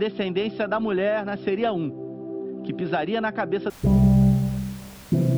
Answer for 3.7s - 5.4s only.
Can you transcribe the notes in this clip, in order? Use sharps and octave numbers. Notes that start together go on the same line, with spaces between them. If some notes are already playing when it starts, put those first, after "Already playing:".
C2 C3 G3
C3 E3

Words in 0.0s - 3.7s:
descendência da mulher nasceria um, que pisaria na cabeça